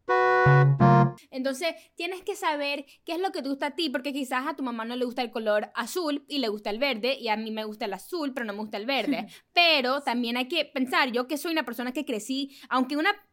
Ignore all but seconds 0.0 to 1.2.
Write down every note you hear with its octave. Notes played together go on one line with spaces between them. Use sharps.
F#4 B4
C#3
C#3 F#3 A3 A#3 F4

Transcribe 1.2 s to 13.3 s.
Entonces, tienes que saber qué es lo que te gusta a ti, porque quizás a tu mamá no le gusta el color azul y le gusta el verde, y a mí me gusta el azul, pero no me gusta el verde. pero también hay que pensar, yo que soy una persona que crecí, aunque una,